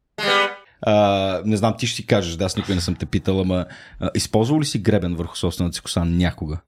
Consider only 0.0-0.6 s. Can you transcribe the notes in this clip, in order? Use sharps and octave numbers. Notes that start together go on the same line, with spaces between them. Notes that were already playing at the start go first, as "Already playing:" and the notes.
G3 G#3 B3